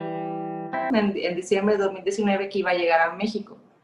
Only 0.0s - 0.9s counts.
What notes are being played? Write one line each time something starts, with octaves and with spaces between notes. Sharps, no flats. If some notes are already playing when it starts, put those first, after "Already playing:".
Already playing: E3 G3
C4 E4